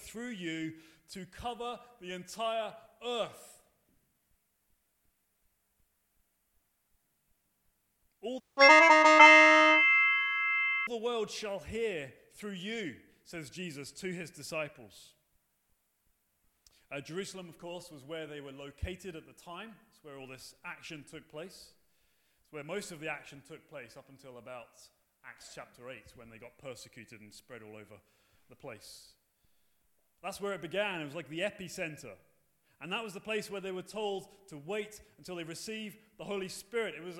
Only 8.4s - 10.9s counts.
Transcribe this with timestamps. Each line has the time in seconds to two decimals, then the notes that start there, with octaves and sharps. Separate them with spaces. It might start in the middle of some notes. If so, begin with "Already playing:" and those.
8.59 C#4 C#6 G#6 C7 E7
8.69 D#4
8.80 E4
8.89 D#4
9.04 D#4
9.19 D#4 E6 C7 E7